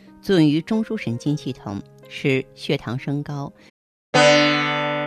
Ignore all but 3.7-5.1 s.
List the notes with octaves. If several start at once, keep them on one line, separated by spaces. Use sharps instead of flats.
D3 B3